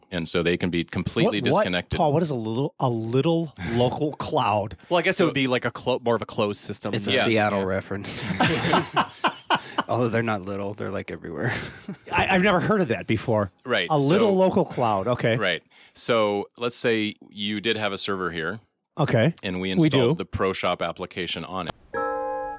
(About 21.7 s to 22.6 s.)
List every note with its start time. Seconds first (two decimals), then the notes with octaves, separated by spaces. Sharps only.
21.94 D4 A#4 C5 G#5 E6 G#6